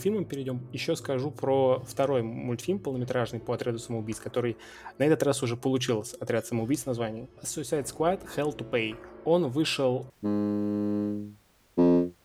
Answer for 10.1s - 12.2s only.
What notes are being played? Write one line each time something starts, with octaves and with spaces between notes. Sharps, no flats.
G#2
F2